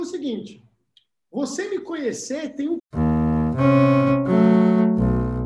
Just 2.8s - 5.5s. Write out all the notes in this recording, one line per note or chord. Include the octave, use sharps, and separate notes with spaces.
D#2
C3 C#4
F#3 A3
B1